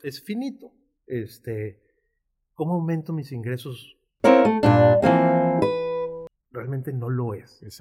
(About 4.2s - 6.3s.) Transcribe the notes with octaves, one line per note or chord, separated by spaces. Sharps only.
A#3 C4 E4 A#4 C#5
A3
G2 A#2 D4
E3 F3 A#3 C4
B4